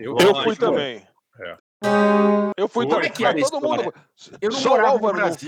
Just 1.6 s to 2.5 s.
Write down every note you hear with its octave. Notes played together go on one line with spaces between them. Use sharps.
G#3 C#4 D#4 G4